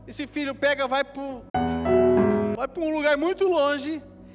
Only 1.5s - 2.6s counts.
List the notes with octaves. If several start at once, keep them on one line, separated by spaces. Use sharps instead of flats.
E2 F#5
B2 F#3 E5
G#2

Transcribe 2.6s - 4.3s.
um lugar muito longe